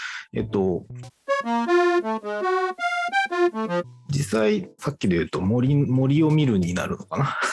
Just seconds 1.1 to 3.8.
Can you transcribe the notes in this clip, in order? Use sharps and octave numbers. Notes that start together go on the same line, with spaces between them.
C#5
A#3
F4
A3
G#3
F#4
F5
G5
F4
A3
F3